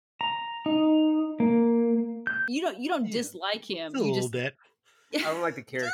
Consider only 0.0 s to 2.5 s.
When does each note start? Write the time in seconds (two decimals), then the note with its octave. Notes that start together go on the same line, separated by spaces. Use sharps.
0.21 A#5
0.66 D#4
1.40 A#3
2.27 G6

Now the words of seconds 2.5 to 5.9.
You don't. You don't yeah. dislike him. a you little just, bit. I don't like the character.